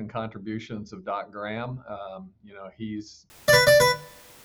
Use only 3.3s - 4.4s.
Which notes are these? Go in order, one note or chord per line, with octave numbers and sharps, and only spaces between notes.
D5
B4
D5
B4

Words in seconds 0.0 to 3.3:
and contributions of Doc Graham. Um, you know, he's